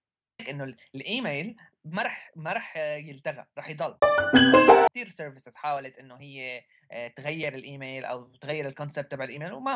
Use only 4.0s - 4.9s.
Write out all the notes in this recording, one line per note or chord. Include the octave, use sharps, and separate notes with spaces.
D5
F#6
C3 B3 G6 G#6 F#7
D#4 C5 E7
G4 A#4 E5 F#5 A5